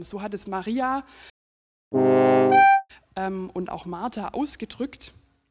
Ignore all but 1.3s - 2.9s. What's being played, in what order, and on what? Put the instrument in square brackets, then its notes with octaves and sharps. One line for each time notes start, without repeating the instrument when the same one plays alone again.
[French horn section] G#2 C3 G4
[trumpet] G5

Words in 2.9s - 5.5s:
ähm, und auch Martha ausgedrückt.